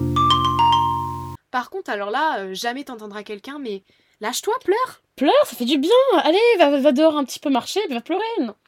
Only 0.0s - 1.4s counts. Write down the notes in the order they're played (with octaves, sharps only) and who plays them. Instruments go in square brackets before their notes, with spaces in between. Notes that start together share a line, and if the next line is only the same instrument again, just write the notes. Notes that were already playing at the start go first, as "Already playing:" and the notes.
Already playing: [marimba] F2 C3 A#3 D4 F4
[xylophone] D6
C6
C6
A#5
C6